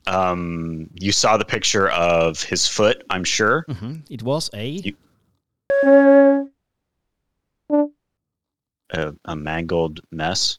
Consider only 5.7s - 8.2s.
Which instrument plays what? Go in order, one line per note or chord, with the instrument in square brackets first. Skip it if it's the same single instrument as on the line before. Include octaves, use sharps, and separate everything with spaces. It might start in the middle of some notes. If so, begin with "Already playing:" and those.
Already playing: [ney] C#5
[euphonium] C#4
D4